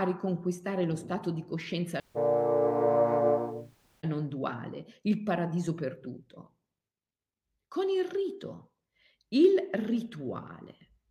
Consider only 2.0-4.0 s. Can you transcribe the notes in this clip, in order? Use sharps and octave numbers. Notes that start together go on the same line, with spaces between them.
A#2 D3